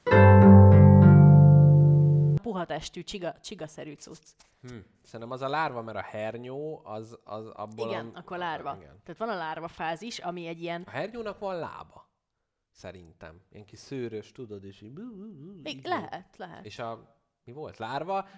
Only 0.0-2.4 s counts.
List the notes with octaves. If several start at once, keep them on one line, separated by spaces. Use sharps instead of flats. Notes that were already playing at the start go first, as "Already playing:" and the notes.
G2 A4 B4 C5
G2
D3
F3